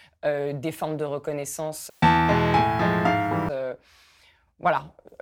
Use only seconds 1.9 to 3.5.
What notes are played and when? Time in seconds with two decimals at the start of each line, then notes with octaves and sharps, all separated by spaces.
2.02 E2 A5
2.29 B2 G#3
2.54 A2 G#5
2.79 F3 G#3
3.05 G#2 F5
3.31 E3 G3